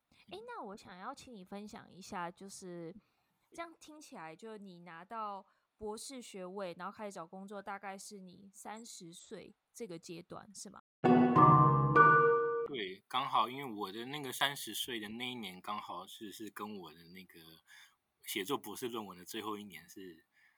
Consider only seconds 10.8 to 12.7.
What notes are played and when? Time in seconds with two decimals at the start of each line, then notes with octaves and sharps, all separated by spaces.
11.05 B3 F#4
11.36 C#2 D#3 C6 D6
11.96 A#4 D6 F#6